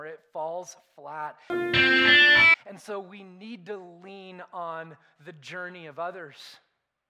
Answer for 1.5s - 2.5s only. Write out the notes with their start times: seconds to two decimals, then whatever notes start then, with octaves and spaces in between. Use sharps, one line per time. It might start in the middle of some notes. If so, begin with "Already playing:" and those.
Already playing: F4
1.74 C4
2.05 D4
2.35 E4